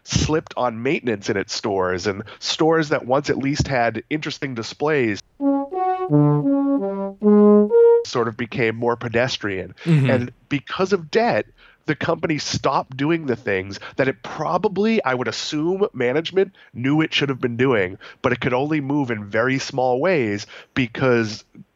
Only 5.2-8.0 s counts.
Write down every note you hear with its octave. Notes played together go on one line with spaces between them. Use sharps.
C#4
F#4
D3
C#4
G3
G#3
A#4